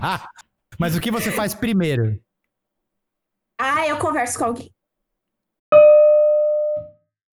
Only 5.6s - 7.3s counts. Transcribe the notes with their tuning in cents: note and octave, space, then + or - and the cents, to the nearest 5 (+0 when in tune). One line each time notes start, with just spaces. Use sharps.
D5 +40 D#6 +20